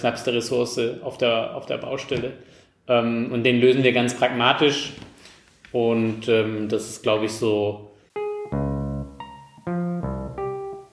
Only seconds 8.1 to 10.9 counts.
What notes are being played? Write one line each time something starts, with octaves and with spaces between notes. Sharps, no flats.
G#4
C#2
A#5
F3
C2
G4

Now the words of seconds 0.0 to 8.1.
knappste Ressource auf der, auf der Baustelle. Ähm, und den lösen wir ganz pragmatisch und ähm, das ist, glaube ich, so